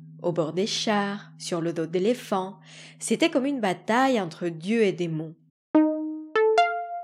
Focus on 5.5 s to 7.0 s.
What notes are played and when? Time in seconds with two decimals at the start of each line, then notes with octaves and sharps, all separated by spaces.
5.75 D#4
6.35 A4
6.58 F5